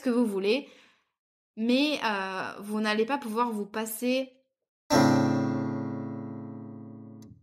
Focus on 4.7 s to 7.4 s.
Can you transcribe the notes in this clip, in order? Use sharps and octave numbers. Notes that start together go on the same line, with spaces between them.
A2 C#3 C4 D4